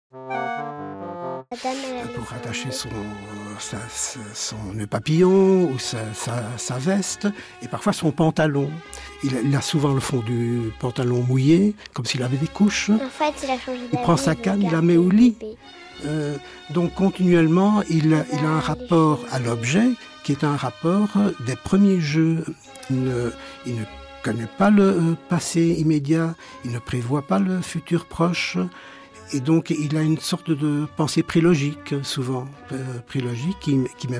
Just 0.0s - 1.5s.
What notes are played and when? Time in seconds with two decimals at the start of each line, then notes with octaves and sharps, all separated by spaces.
0.13 C3
0.30 G5
0.34 A#3 F#5
0.57 D3
0.78 G2
1.00 F3
1.21 C3